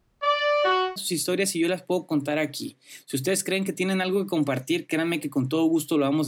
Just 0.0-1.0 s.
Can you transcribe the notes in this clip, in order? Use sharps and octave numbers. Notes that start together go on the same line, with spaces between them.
D5
F#4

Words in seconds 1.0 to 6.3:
sus historias y yo las puedo contar aquí. Si ustedes creen que tienen algo que compartir, créanme que con todo gusto lo vamos